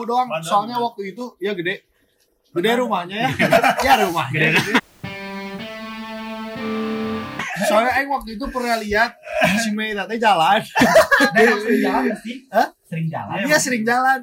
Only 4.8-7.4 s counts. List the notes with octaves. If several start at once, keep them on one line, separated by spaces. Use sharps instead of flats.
G3
A3
A3 C4 D4